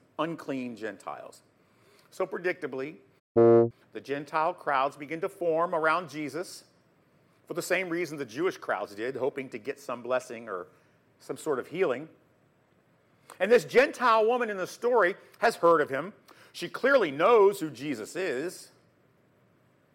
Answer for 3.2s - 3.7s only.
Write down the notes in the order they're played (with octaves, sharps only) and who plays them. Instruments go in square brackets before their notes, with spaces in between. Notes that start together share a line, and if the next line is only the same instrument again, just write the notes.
[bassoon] A#2